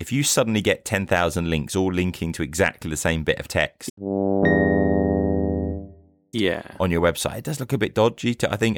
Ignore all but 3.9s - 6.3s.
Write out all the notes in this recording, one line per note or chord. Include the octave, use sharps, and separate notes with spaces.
G2
E2 A#6